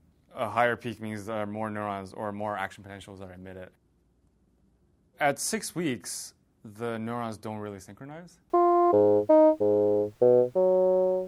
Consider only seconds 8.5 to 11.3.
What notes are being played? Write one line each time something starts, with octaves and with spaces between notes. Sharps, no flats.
F4
G#2
D#4
G#2
B2
F#3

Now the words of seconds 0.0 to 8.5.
A higher peak means there are more neurons or more action potentials that are emitted. At six weeks, the neurons don't really synchronize.